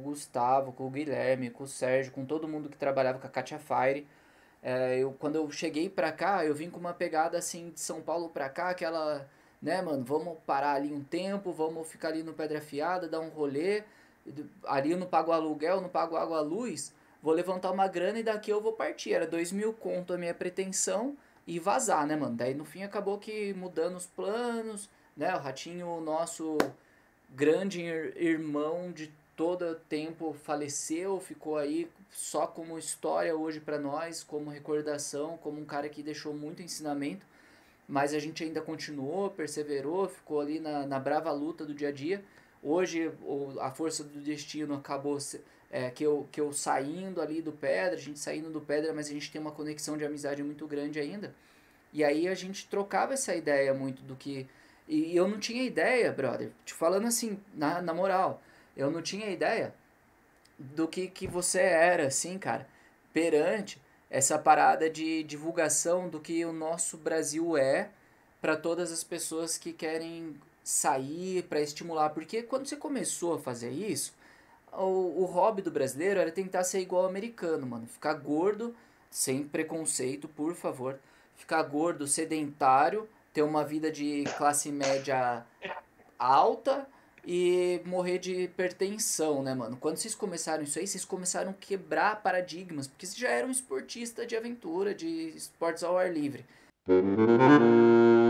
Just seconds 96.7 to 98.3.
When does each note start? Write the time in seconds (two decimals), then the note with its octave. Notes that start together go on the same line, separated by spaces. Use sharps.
96.89 F#2
97.02 G2
97.16 A2
97.27 A#2
97.38 C3
97.48 D3
97.58 A#2